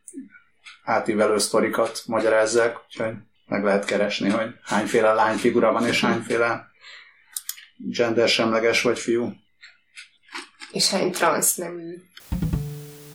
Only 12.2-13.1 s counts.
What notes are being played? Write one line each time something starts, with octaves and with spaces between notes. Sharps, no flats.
F3
E3
D3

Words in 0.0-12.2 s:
átívelő sztorikat magyarázzák, úgyhogy meg lehet keresni, hogy hányféle lányfigura van, és hányféle gendersemleges vagy fiú, És hány transz nemű.